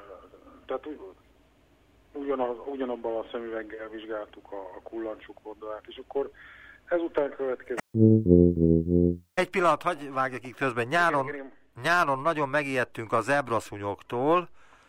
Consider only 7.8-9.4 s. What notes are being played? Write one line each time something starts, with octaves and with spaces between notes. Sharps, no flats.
A2
F2
E2
F2